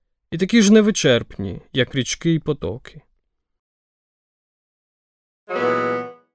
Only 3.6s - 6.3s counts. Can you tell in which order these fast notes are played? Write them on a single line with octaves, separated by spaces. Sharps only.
G#3 F#3 B3 A#2 E3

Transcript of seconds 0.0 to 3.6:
і такі ж невичерпні, як річки й потоки.